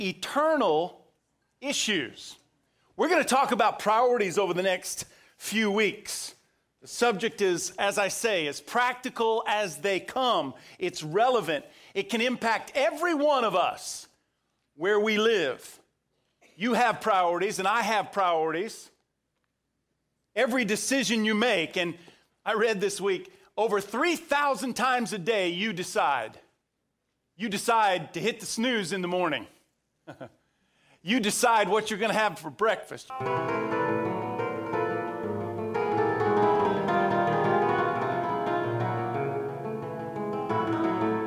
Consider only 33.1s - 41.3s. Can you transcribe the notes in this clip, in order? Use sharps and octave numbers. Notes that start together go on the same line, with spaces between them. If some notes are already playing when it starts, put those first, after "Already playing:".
Already playing: C4
C3
B4 C#5
E3
A#4 C5
A3
D4 A4 B4
A2
F#3
B3
D4 A#4 C5
A2
A#4
F3 A4 B4
A#3
D4
G#2
F3
A3
B3 G#4 A#4
A2
G4 A4
E3
F#4 G#4
G#3
D#4
C4 E4
G2 E4
D#4
D#3
D#4 F4
G3
D#3 D#4 F4
D#3
G#4
G#3 F4 G4
B3
F#4
C#4 D#4 F4
C3
D#4 F4
F3
E4
G#3
C#4 D#4 F4
A#2
F#3 E4 F#4
A#3
C#3
C#3
E3
A3
E3
E3
G#3
C4
A2 E4 F#4
A2
D#4
F#3 E4
A3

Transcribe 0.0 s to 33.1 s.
eternal issues. We're going to talk about priorities over the next few weeks. The subject is, as I say, as practical as they come. It's relevant. It can impact every one of us where we live. You have priorities, and I have priorities. Every decision you make, and I read this week, over 3,000 times a day, you decide. You decide to hit the snooze in the morning. You decide what you're going to have for breakfast.